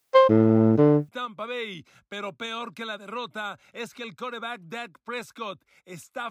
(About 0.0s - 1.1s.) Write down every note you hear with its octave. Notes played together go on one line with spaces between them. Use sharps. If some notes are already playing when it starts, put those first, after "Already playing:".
C5
A2
D3